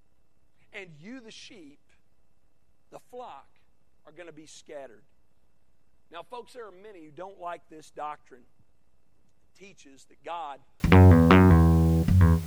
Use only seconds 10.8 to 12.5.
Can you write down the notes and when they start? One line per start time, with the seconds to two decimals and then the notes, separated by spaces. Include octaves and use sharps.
10.84 E2
10.92 F#2
11.11 E2
11.30 F#2
11.50 E2
12.08 F#2
12.21 E2